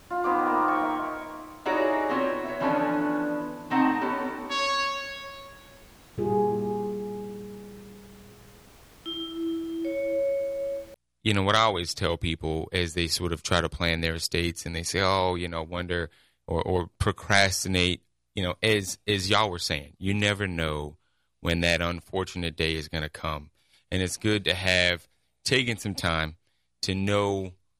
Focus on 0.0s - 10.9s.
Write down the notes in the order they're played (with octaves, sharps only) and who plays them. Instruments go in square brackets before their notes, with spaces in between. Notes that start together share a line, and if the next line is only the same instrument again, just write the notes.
[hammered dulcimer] F4
D#3 B3 C5 D6
A#3
G5 C#6
E5
[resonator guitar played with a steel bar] D#4 E4 F#4 G#4 C#5 D5
B3 C4 F4 F#4 C#5
C#5 E5
E3 F3 B3 C#4 D4 A4
A3 C4 D#4 F#5 A5
B3 C#4 G4 A4
[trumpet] C#5
[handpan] A#2 G3 E4 F4 G4 G#4
[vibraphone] E4
C#5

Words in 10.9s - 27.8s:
you know, what I always tell people as they sort of try to plan their estates and they say, oh, you know, wonder or, or procrastinate, you know, as, as y'all were saying, you never know when that unfortunate day is going to come. And it's good to have taken some time to know